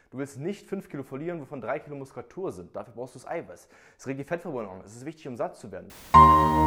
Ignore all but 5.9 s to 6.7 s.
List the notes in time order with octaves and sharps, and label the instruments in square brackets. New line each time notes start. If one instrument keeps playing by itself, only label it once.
[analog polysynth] D#2 [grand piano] A#5 C6